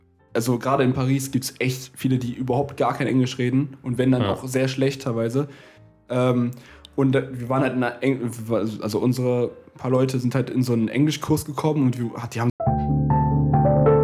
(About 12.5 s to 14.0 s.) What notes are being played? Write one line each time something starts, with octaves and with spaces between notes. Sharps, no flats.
E5
D2 G5
D3 C4
D2 A5
D3 C4
D2 G5
D5
D3 C4 C5
A4